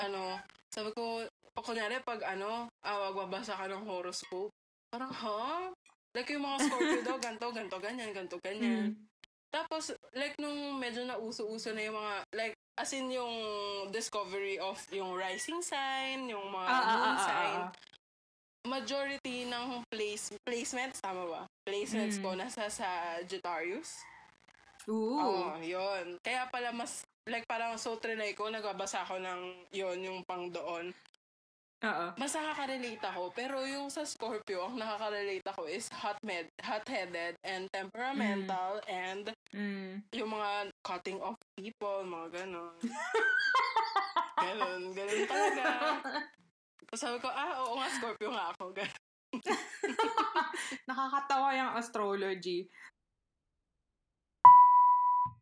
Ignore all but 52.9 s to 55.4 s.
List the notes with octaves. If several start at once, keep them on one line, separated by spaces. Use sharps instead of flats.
B5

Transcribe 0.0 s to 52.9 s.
ano, sabi ko, kunyari, pag ano, ah, magbabasa ka ng horoscope, parang, ha? Like, yung mga Scorpio daw, ganto, ganto, ganyan, ganto, ganyan. Mm. Tapos, like, nung medyo nauso-uso na yung mga, like, as in yung discovery of yung rising sign, yung mga Ah, ah, moon ah, ah, sign, ah. majority ng place, placements, tama ba? Placements Mm. ko nasa sa Sagittarius. Ooh. Oo, yun. Kaya pala mas, like parang so trinay ko, nagbabasa ako ng yun, yung pang doon. Oo. Mas nakaka-relate ako. Pero yung sa Scorpio, ang nakaka-relate ako is hot-med, hot-headed and temperamental and Mm. yung mga cutting off people, mga ganon. ganon, ganon talaga. Sabi ko, ah, oo nga, Scorpio nga ako. Ganon. Nakakatawa yung astrology.